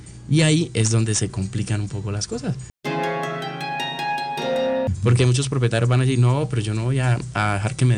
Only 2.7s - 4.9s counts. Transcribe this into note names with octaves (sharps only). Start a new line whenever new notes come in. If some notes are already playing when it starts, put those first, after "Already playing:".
C#3 E3 G#3 C5
C#5
E5
G5
G#5
A#5
G#5
G#5
C3 G3 A#3 A#5
A#5